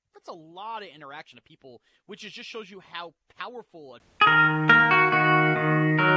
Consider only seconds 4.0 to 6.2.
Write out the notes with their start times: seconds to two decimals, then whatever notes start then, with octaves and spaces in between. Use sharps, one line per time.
4.21 G#4
4.26 D#3 A#4
4.69 A#3 A#4
4.91 F#4
5.12 D#3 F#4
5.56 D#3
5.99 F#3 A#4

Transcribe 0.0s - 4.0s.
That's a lot of interaction of people, which is just shows you how powerful a